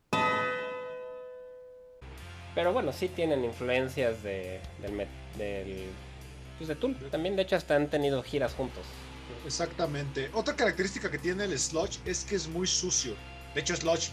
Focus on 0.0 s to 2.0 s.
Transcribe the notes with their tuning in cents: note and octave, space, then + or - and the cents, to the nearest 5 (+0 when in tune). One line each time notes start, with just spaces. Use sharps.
B4 +30 D#5 +30 A5 +0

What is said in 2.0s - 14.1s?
Pero bueno, sí tienen influencias de, del, del de. También, de hecho, hasta han tenido giras juntos. Exactamente. Otra característica que tiene el sludge es que es muy sucio. De hecho, sludge